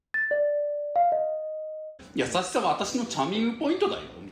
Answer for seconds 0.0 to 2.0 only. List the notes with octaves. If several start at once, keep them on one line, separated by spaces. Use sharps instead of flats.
A6
D5
F5
D#5